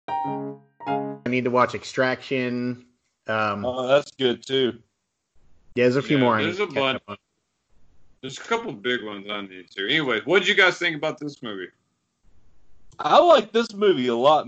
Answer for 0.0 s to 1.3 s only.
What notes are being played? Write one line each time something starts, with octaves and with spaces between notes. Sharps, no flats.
G5 A#5
C#3 G#3
A#5
C#3 G#3 F5 G#5